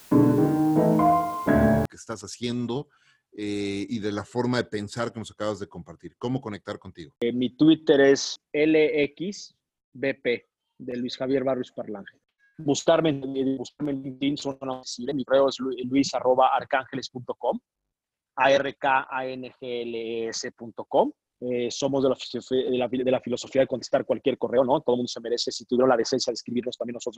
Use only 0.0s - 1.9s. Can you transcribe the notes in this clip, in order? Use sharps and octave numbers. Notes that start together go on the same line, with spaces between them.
B2 D3 G#3
D#3
E3 A3 D#4 E4
F5 C6
D#1 D2 G#6